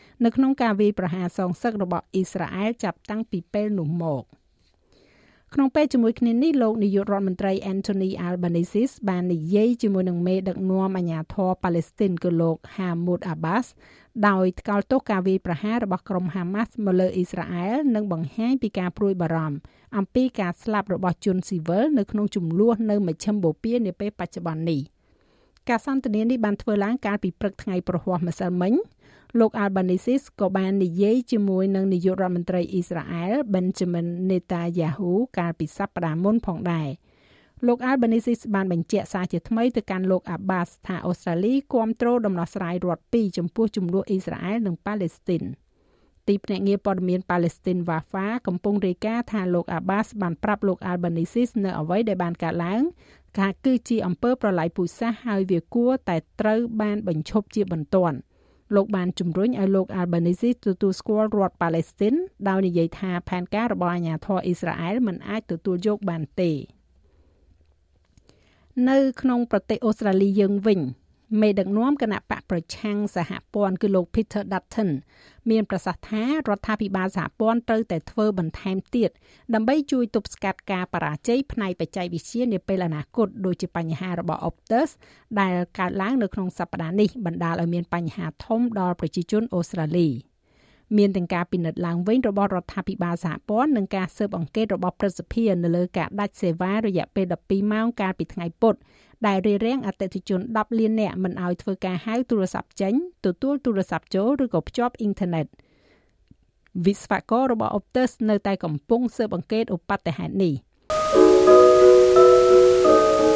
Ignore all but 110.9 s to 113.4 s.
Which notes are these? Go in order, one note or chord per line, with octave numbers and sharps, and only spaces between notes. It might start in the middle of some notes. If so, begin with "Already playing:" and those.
Already playing: D#5 D#6
D#4 F#4 A4 C#5
F#4 B4 D#5 D#6
F#4 B4
F#4 B4 E5 E6
F#4 B4
D#4 A4 C#5 D#5 D#6
D#4 A4 C#5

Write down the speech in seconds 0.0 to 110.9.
នៅក្នុងការវាយប្រហារសងសឹករបស់អ៊ីស្រាអែលចាប់តាំងពីពេលនោះមក។ ក្នុងពេលជាមួយគ្នានេះលោកនាយករដ្ឋមន្ត្រី Anthony Albanese បាននិយាយជាមួយនឹងមេដឹកនាំអាជ្ញាធរប៉ាឡេស្ទីនគឺលោក Mahmoud Abbas ដោយថ្កោលទោសការវាយប្រហាររបស់ក្រុម Hamas មកលើអ៊ីស្រាអែលនិងបង្ហាញពីការព្រួយបារម្ភ អំពីការស្លាប់របស់ជនស៊ីវិលនៅក្នុងចំនួននៅមជ្ឈិមបូព៌ានាពេលបច្ចុប្បន្ននេះការសន្ទនានេះបានធ្វើឡើងកាលពីព្រឹកថ្ងៃប្រហ័សម្សិលមិញ លោក Albanese ក៏បាននិយាយជាមួយនឹងនាយករដ្ឋមន្ត្រីអ៊ីស្រាអែល Benjamin Netanyahu កាលពីសប្តាហ៍មុនផងដែរ លោក Albanese បានបញ្ជាក់សារជាថ្មីទៅកាន់លោក Abbas ថាអូស្ត្រាលីគ្រប់គ្រងដំណោះស្រាយរដ្ឋពីរចំពោះចំនួនអ៊ីស្រាអែលនិងប៉ាឡេស្ទីន ទីភ្នាក់ងារព័ត៌មានប៉ាឡេស្ទីន Wafa កំពុងរាយការណ៍ថាលោក Abbas បានប្រាប់លោក Albanese នៅអ្វីដែលបានកើតឡើង ថាគឺជាអំពើប្រល័យពូជសាសន៍ហើយវាគួរតែត្រូវបានបញ្ឈប់ជាបន្ទាន់ លោកបានជំរុញឲ្យលោក Albanese ទទួលស្គាល់រដ្ឋប៉ាឡេស្ទីន ដោយនិយាយថាផែនការរបស់អាញាធរអ៊ីស្រាអែលមិនអាចទទួលយកបានទេនៅក្នុងប្រទេសអូស្ត្រាលីយើងវិញ មេដឹកនាំគណៈបកប្រឆាំងសហព័ន្ធគឺលោក Peter Dutton មានប្រសាសន៍ថារដ្ឋាភិបាលសហព័ន្ធត្រូវតែធ្វើបន្ថែមទៀត ដើម្បីជួយទប់ស្កាត់ការបរាជ័យផ្នែកបច្ចេកវិទ្យានាពេលអនាគតដូចជាបញ្ហារបស់ Optus ដែលកើតឡើងនៅក្នុងសប្តាហ៍នេះបណ្ដាលឲ្យមានបញ្ហាធំដល់ប្រជាជនអូស្ត្រាលី។ មានទាំងការពិនិត្យឡើងវិញរបស់រដ្ឋាភិបាលសហព័ន្ធនិងការស៊ើបអង្កេតរបស់ព្រឹទ្ធសភានៅលើការដាច់សេវារយៈពេល12ម៉ោងកាលពីថ្ងៃពុធ ដែលរារាំងអតិថិជន10លាននាក់មិនឲ្យធ្វើការហៅទូរស័ព្ទចេញ ទទួលទូរស័ព្ទចូលឬក៏ភ្ជាប់អ៊ីនធឺណិត វិស្វកររបស់ Optus នៅតែកំពុងស៊ើបអង្កេតឧបទ្ទហេតុនេះ